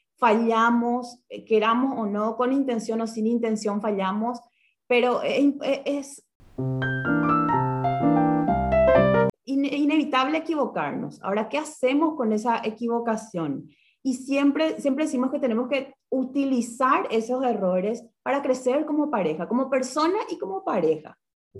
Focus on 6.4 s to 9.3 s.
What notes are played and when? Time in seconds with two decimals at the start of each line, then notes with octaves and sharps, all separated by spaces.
6.58 C3
6.82 G6
7.05 E3 A#3 D4 F6
7.23 D6
7.29 E6
7.49 A#5
7.53 C3 A5
7.84 F5
8.00 E3 A#3 D4
8.16 G5
8.48 C2 F5
8.72 E5
8.87 C5
8.95 C3 G3 D5
9.14 A#4